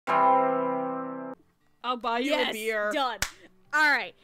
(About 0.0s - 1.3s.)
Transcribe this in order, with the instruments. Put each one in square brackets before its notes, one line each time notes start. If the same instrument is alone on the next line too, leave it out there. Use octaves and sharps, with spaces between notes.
[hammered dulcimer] C3 E3 G3 C4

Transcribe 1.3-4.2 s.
I'll buy you yes, a beer done. All right.